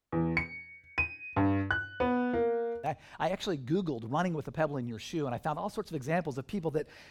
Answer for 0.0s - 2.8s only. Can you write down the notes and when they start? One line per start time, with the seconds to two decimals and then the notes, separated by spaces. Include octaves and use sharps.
0.12 E2
0.37 C#7
0.98 D#7
1.36 G2
1.71 F#6
2.00 B3
2.33 A#3